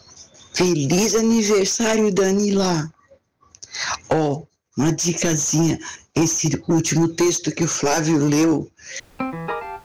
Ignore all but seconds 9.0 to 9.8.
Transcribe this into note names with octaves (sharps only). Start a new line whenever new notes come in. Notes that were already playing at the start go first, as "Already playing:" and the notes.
C4
E3
G#4 A#4 D#5 B5 D6
G4 F5 A5